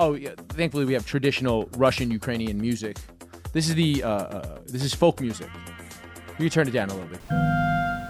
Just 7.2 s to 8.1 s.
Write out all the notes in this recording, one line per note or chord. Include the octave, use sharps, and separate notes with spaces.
G1 D#3 F3 G3 B3 F5 G6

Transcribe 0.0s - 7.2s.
Oh, yeah. Thankfully, we have traditional Russian Ukrainian music. This is the. Uh, uh, this is folk music. You turn it down a little bit.